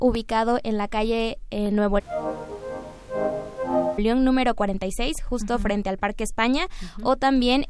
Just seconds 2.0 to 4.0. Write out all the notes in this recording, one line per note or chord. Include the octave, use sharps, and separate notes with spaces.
F5
G#2 D#3 A#3 D#5
C5
A#4
G#4
F2 D#3 A#3 C5
C3 D#3 G#3 C5
A#2 F3 C4 C5
D#5